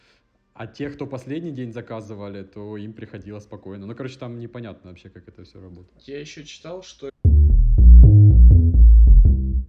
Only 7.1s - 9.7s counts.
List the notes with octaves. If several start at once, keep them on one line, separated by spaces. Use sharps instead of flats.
D2
D#1
A#1
G#2
A#1
E2
A1
F1
C2